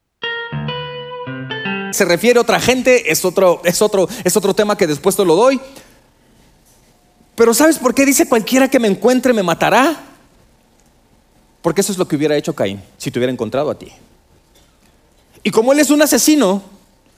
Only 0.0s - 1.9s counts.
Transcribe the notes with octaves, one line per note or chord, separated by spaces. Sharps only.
A#4
D2
B4
C3
A4
G3